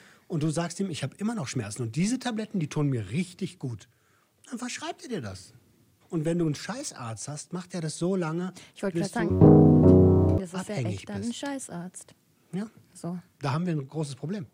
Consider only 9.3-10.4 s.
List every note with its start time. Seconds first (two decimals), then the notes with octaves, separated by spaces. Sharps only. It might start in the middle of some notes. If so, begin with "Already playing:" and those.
Already playing: F#2
9.41 D#3 G#3 B3
9.83 F#2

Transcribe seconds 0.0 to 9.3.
Und du sagst ihm, ich habe immer noch Schmerzen und diese Tabletten, die tun mir richtig gut. Dann verschreibt er dir das. Und wenn du einen Scheißarzt hast, macht er das so lange, Ich wollte gerade sagen,